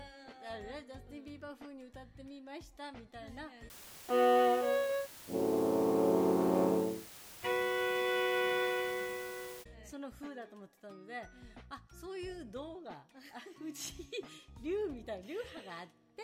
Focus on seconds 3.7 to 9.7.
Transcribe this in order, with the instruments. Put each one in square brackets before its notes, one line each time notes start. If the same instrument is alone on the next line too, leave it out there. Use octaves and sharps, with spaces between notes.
[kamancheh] B3 F#4
C#5
[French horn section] F#2 A2 C3 F#3 A4
[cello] F#4 B4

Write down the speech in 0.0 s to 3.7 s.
あれジャスティン・ビーバー風に歌ってみましたみたいな、